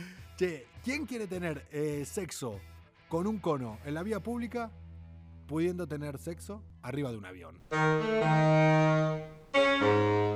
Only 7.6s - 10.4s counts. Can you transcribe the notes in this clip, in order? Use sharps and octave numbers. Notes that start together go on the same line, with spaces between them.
D#3
A3
D#3
C#4
G#2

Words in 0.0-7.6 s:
che, ¿quién quiere tener eh, sexo con un cono en la vía pública pudiendo tener sexo arriba de un avión?